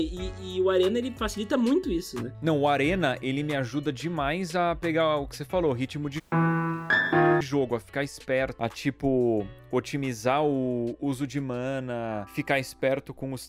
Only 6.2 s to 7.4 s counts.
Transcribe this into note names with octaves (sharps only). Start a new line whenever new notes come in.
E3
G#6 A6
D#3 F4